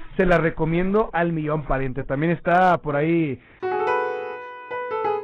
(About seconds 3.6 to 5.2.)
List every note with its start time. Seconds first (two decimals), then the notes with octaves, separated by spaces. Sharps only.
3.63 F#4
3.71 G#4
3.79 A4
3.87 B4
4.71 B4
4.91 A4
5.04 G#4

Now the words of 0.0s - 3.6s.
se la recomiendo al millón pariente también está por ahí